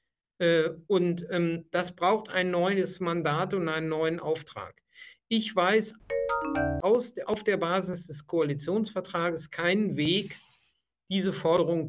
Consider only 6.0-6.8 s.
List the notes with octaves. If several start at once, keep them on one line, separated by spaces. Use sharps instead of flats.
A#4 C#5
A#5 D#6 F6
C#4 D#4
D#2 C#3 D5 E5 F#5 G6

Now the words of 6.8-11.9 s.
aus, auf der Basis des Koalitionsvertrages keinen Weg, diese Forderung